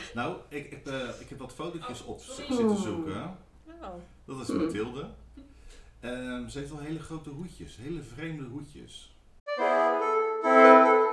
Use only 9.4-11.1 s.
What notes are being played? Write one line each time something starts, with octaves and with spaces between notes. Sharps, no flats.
D5
B3 E4 G#4 C5
A4
C4 E4 A4
C5
B4
A4